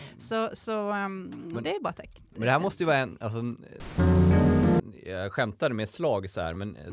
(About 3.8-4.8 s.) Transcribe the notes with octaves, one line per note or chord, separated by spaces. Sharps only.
F2 D3 F#3
D#3 G#3 B3 D4
D3 F3 A#3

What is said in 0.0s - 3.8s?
Så, så um, Men- det är bara teck. Men det här måste ju vara en, alltså,